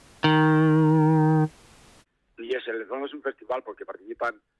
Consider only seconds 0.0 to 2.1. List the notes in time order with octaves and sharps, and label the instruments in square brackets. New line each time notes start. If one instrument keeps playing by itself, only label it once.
[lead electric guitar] D#3